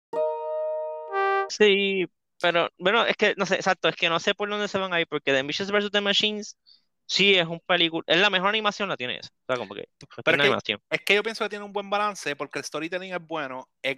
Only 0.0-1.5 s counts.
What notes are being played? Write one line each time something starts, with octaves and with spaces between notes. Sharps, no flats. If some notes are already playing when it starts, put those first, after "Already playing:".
A#4 D#5
G4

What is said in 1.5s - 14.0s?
Sí, pero bueno, es que no sé, exacto, es que no sé por dónde se van a ir, porque The Mitchells vs. The Machines sí es un película, es la mejor animación la tiene esa. O sea, como que es Pero es que- animación. Es que yo pienso que tiene un buen balance porque el storytelling es bueno, es